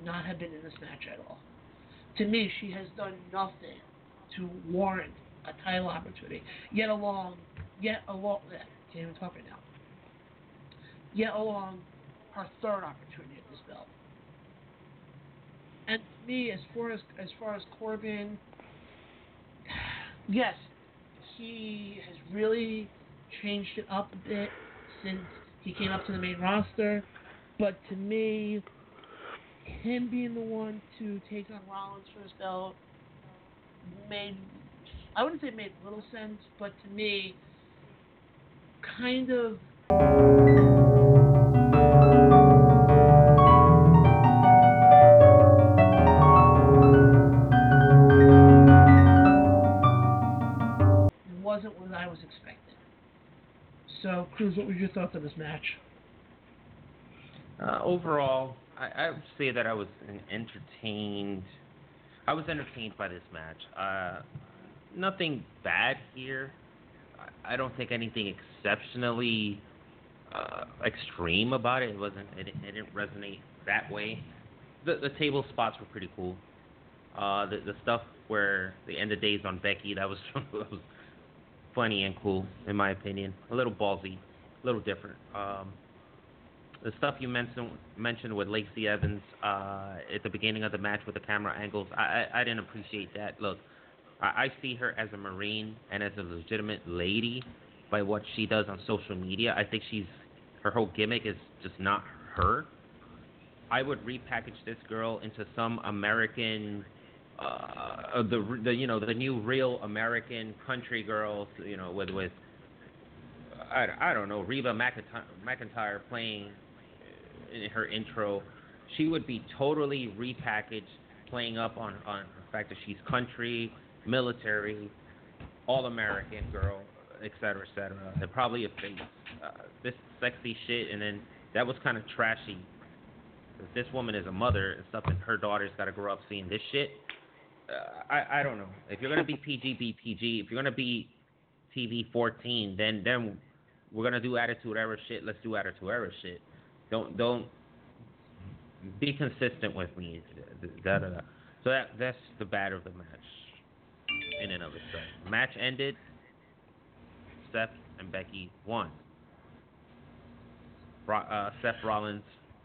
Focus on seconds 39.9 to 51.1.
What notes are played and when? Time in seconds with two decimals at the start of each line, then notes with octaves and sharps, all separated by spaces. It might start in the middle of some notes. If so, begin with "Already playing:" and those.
Already playing: E2 G3 B3
40.00 C#2
40.19 B2
40.38 B2
40.47 B6
40.57 G3 A#6
40.77 C#3
40.96 G3
41.15 A#2
41.34 A#2
41.54 B3
41.72 D2 E6
41.92 C#3
42.02 E6
42.12 B3
42.31 F#3 D6
42.50 B2
42.69 A#3
42.88 D2
43.08 D3
43.27 D3
43.38 C#6
43.46 E2 B5
43.66 E3
43.85 E3
43.94 A#5
44.04 A#2 G5
44.24 B3 A#5
44.43 G3 F#5
44.62 A#3 F#5
44.82 A#3
44.91 D5
45.01 A#2
45.20 G2 C#5
45.39 G2
45.58 A#3
45.77 F#3 E5
45.92 E2 G5
46.07 A#5
46.17 D3 C#6
46.35 B2 E6
46.55 C#2
46.74 B2
46.82 E6
46.93 A#2 F#6
47.13 A#2
47.32 A#2
47.51 B3 G6
47.71 C#3 F#6
47.81 G6
47.90 C#3
48.09 F#2 G6
48.20 A#6
48.28 F#2 G6
48.48 B3
48.67 F#2 F#6
48.86 F#2 B6
48.97 A#6
49.06 A#3 G6
49.16 F#6
49.25 G3 E6
49.44 G2
49.64 A#3
49.82 B2 D6
50.02 A#3
50.22 A#3
50.41 A#3
50.60 A#3
50.80 G2